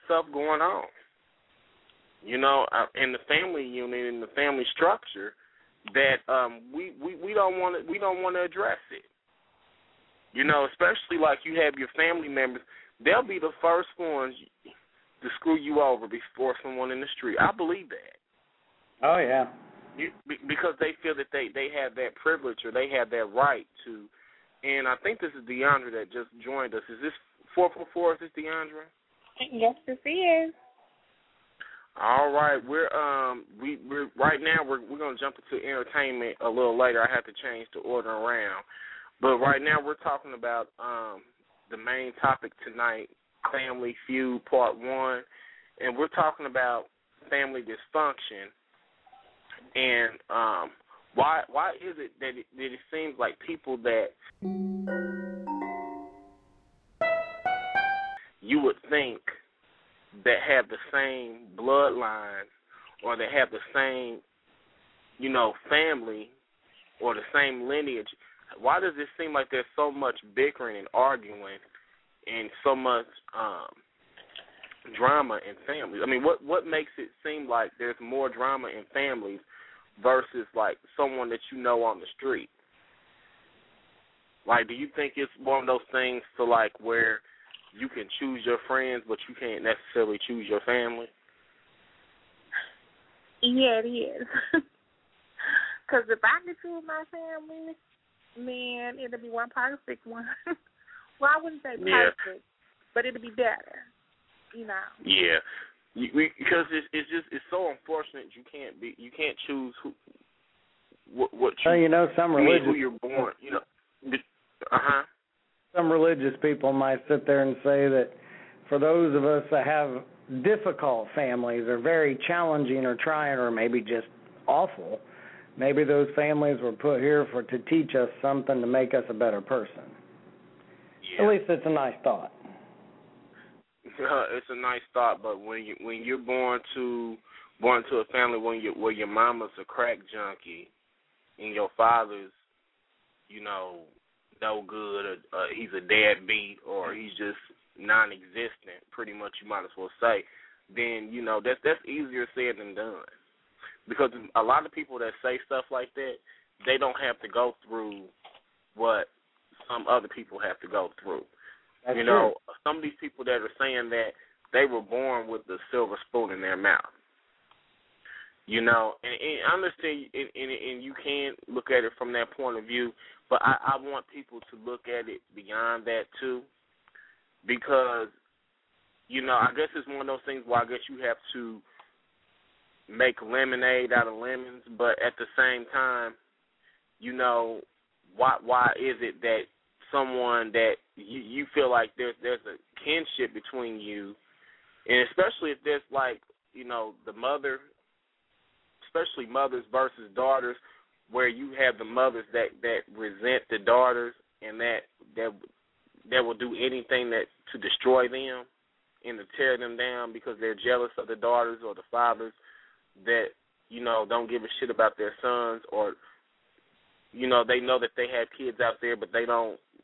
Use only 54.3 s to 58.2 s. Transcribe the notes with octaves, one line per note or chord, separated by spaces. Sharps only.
G3 F#4
F4 C5 C#5
D4 A#5
F#4 G4 F5
E5
F#5
G5